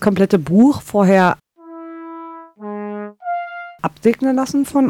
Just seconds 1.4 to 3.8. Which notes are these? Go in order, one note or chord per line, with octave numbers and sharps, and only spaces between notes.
E4
G#3
F5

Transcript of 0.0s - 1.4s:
komplette Buch vorher